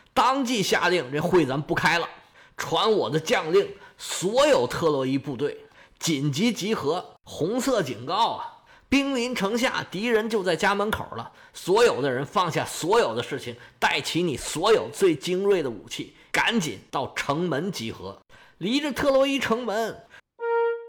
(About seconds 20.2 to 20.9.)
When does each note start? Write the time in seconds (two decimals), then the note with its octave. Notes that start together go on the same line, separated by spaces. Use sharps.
20.41 A#4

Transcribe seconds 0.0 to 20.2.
当即下令：“这会咱不开了，传我的将令，所有特洛伊部队。”紧急集合！红色警告啊！兵临城下，敌人就在家门口了。所有的人放下所有的事情，带起你所有最精锐的武器，赶紧到城门集合。离着特洛伊城门